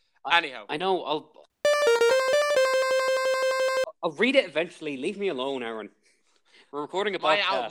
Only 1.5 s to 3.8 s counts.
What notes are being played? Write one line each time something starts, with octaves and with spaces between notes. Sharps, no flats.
D5
A#4
A#4
C5
D5
C5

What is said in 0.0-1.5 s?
I- Anyhow, I know. I'll